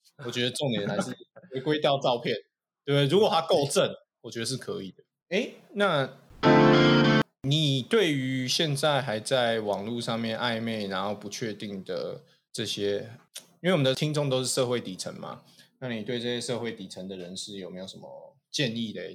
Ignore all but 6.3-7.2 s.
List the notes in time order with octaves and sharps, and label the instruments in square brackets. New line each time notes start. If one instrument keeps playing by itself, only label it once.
[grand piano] D3 F3 C4 D#4 A4 [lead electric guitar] A3
[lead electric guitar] A#3
A3